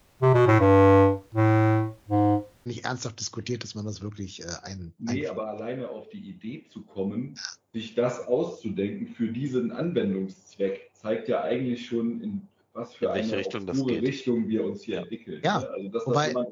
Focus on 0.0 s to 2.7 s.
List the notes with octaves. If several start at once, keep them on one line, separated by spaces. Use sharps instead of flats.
C3
B2
A2
G2
A2
G#2